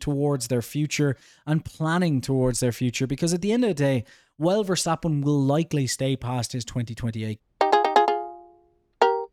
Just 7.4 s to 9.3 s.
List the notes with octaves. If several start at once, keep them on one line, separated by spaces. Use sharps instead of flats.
D#4 G4
F4 G#4
D#4 G4
F4 G#4
F4 G#4
G4 A#4